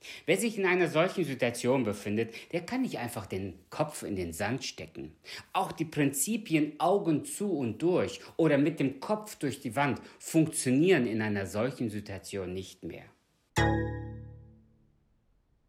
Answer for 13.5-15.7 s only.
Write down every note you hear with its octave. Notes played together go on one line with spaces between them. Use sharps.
D2 A2 B4 G#5 G#6 A#6